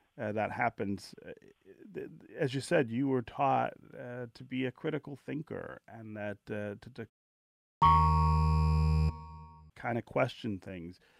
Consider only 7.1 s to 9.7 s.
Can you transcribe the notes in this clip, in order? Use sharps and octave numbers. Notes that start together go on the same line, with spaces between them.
D#2 D#3 A#5 C#6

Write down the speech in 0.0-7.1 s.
uh, that happens. Uh, as you said, you were taught to be a critical thinker and that to, to